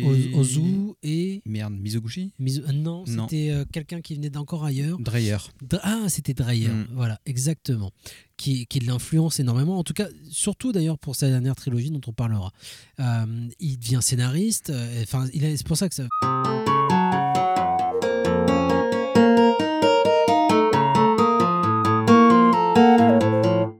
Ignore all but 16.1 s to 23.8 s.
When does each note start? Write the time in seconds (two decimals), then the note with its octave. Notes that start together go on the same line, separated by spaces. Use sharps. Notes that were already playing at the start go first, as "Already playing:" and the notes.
Already playing: D#6
16.22 C3
16.44 A3
16.66 C#3 C#6
16.89 F#3 A5
17.12 C#3 F#5
17.35 F#3
17.56 F2
17.79 F2
17.93 A#4
18.02 A#3 C5
18.25 F2
18.48 C#4
18.69 A#3
18.92 C#4
19.15 A#3
19.37 A#4
19.59 D#4
19.82 A#4 C#5
20.05 A#4 D#5
20.27 D#4 F5
20.49 A3 A#5
20.73 C#3 A#5
20.95 A3
21.18 A#3 D#6
21.40 F3
21.63 A2
21.85 A2
22.07 A#3 C#6
22.30 F3 C6
22.53 A4 A#5
22.75 A#3 F#5
22.98 A2 F5
23.09 C#5
23.20 A2 C5
23.32 C5
23.43 F3 C#5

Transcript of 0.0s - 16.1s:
Oz- Ozu et Merde, Mizoguchi? Mizu- non, c'était quelqu'un qui venait d'encore ailleurs. Dreyer. Dr- Ah, c'était Dreyer, Mm. voilà, exactement. Qui, qui l'influence énormément, en tout cas, surtout d'ailleurs pour sa dernière trilogie dont on parlera. Euh, il devient scénariste, euh, enfin, c'est pour ça